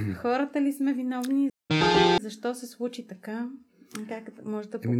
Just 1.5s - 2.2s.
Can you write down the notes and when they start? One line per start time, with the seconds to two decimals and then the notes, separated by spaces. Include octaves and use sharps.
1.71 D#3
1.81 F3 G#4
1.95 G4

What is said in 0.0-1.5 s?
Хората ли сме виновни?